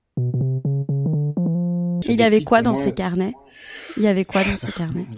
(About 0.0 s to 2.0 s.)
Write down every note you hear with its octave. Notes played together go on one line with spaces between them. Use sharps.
B2
B2
C3
C#3
C#3
D#3
D3
F3
E3
F3